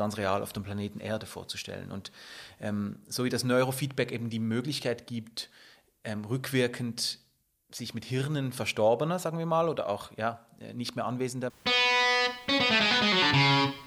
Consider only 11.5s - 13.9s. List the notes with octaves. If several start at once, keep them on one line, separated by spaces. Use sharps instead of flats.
B3
C#4
B3
A3
G#3
B3
G#3
F#3
D3
C#3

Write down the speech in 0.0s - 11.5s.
ganz real auf dem Planeten Erde vorzustellen. Und ähm, so wie das Neurofeedback eben die Möglichkeit gibt, ähm, rückwirkend sich mit Hirnen Verstorbener, sagen wir mal, oder auch ja, äh, nicht mehr anwesender